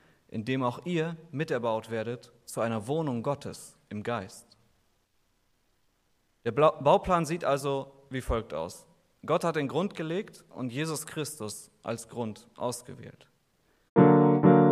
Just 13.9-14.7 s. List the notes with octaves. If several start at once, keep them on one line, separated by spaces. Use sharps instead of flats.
D3 F#3 A#3
D3 F#3 A#3